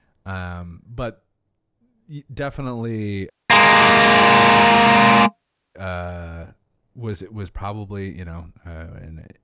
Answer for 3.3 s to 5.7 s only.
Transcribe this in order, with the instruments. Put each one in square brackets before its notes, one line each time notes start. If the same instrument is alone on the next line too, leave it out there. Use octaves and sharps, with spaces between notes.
[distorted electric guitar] G#3 A#3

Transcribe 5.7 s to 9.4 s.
uh, was it was probably you know uh, and